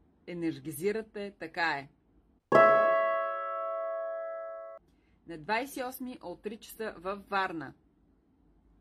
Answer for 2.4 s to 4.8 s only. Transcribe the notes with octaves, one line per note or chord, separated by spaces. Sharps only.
C#5 E5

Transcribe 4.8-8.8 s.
На 28 от 3 часа във Варна.